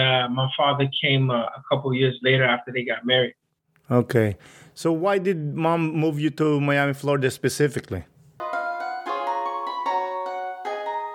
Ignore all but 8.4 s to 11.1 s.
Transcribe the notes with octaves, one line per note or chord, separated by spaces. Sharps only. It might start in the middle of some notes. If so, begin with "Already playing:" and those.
Already playing: F4 B4 D#5
F5
F#5
F4 G#4 C#5 G#5
A#5
C#6
B5
F#4 C#5 A#5
F#5
G#4 D#5 G#5
A#5